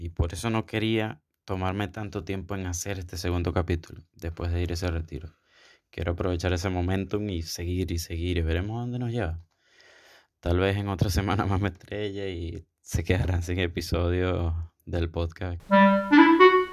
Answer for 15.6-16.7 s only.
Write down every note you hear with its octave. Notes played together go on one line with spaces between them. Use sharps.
G3
D4
E4
F#4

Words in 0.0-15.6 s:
Y por eso no quería tomarme tanto tiempo en hacer este segundo capítulo después de ir ese retiro. Quiero aprovechar ese momentum y seguir y seguir y veremos dónde nos lleva. Tal vez en otra semana más me estrelle y se quedarán sin episodio del podcast,